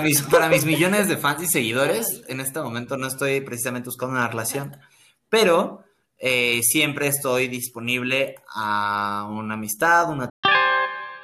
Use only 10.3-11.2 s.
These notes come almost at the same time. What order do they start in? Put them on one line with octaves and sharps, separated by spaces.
G4 D5 G#5 C5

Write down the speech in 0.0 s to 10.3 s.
mis, para mis millones de fans y seguidores, en este momento no estoy precisamente buscando una relación, pero eh, siempre estoy disponible a una amistad, una